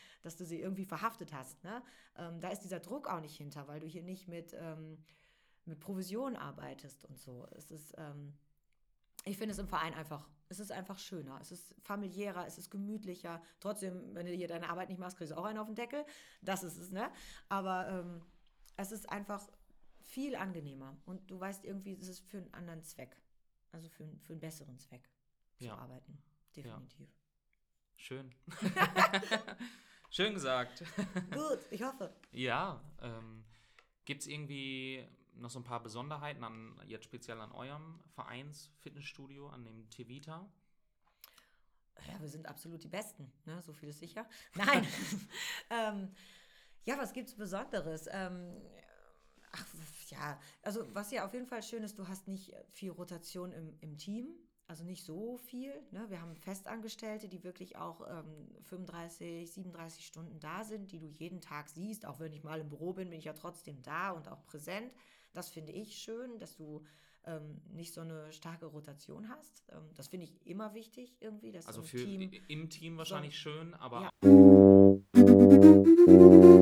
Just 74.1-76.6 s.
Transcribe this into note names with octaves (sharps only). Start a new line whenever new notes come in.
G2 C#4
G2 B3
B3
B3
C#4
D#4
E4
F4
F#2 E4
F4
E4
F4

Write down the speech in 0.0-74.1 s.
dass du sie irgendwie verhaftet hast. Ne? Ähm, da ist dieser Druck auch nicht hinter, weil du hier nicht mit, ähm, mit Provision arbeitest und so. Es ist, ähm, ich finde es im Verein einfach, es ist einfach schöner, es ist familiärer, es ist gemütlicher. Trotzdem, wenn du hier deine Arbeit nicht machst, kriegst du auch einen auf den Deckel. Das ist es, ne? Aber ähm, es ist einfach viel angenehmer und du weißt irgendwie, es ist für einen anderen Zweck. Also für, einen- für einen besseren Zweck zu Ja. arbeiten. Definitiv. Schön. Schön gesagt. Gut, ich hoffe. Ja, ähm, gibt es irgendwie noch so ein paar Besonderheiten an, jetzt speziell an eurem Vereins-Fitnessstudio, an dem Tevita? Ja, wir sind absolut die Besten, ne? so viel ist sicher. Nein. ähm, ja, was gibt's Besonderes? Ähm, ach, ja, also was ja auf jeden Fall schön ist, du hast nicht viel Rotation im, im Team. Also nicht so viel. Ne? Wir haben Festangestellte, die wirklich auch ähm, 35, 37 Stunden da sind, die du jeden Tag siehst. Auch wenn ich mal im Büro bin, bin ich ja trotzdem da und auch präsent. Das finde ich schön, dass du ähm, nicht so eine starke Rotation hast. Ähm, das finde ich immer wichtig irgendwie. Dass Also so für Team, im Team wahrscheinlich schön, aber Ja.